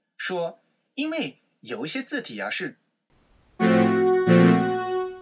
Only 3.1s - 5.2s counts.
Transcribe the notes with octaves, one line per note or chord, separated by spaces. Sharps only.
A2 F3 A3 C4 F#4
A#2 F3 A3 C4 F#4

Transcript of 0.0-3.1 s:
说，因为有一些字体啊是